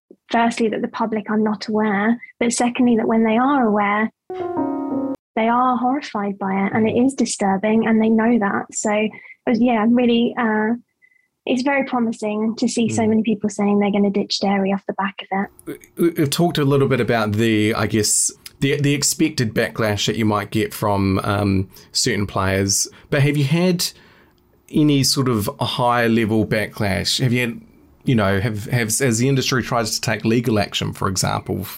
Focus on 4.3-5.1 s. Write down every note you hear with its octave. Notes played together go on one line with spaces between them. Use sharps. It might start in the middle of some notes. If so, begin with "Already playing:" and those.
Already playing: F#4
F4
C#4 D#4
C4 C#4